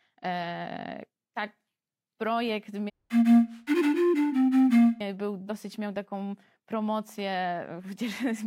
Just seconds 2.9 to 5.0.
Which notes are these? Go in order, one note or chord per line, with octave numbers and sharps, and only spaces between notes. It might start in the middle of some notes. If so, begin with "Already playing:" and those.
A#3
A#3
D4
F4
D4
F4
D4
C4
C4
A#3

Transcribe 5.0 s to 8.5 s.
był dosyć miał taką chociaż